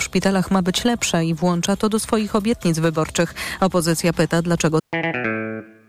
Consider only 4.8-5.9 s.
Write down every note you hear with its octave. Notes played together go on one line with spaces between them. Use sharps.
E3
E3
B2
A2